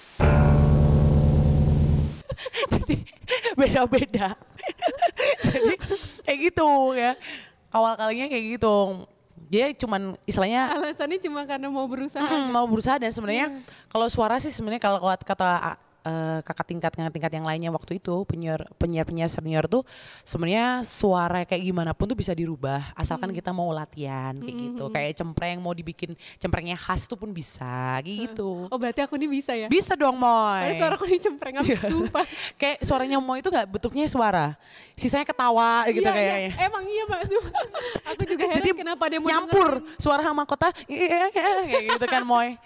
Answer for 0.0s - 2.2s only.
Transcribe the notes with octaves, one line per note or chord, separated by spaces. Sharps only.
E1 D2